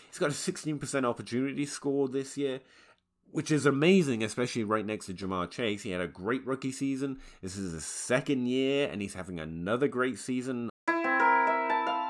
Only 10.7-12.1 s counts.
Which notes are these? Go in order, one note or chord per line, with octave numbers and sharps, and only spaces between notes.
E4
C4
A#4
E5
A5
F5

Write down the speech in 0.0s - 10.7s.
He's got a 16% opportunity score this year which is amazing, especially right next to Ja'Marr Chase. He had a great rookie season. This is his second year, and he's having another great season.